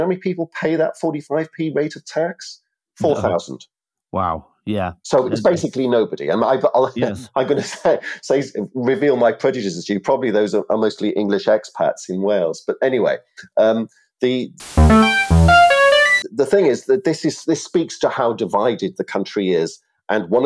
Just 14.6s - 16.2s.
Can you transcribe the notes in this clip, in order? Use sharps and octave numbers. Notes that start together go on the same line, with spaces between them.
D#2
A3
G5
E2
F5
C#5
D5
B6